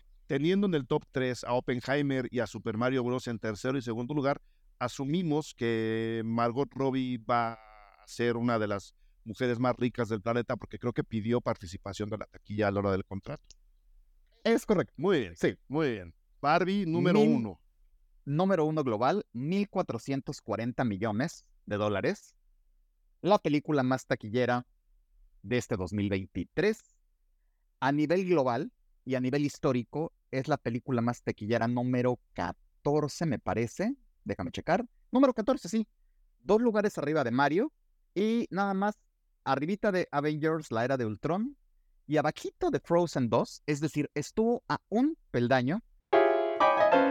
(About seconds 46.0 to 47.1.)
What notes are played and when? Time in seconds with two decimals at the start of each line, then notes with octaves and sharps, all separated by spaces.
46.13 E4 F4 G4 G#4 C#5
46.60 C#5 D#5 G5 G#5 B5 D6
46.77 D#5 E5 G#5
46.92 C#4 B4 C5 F5 A5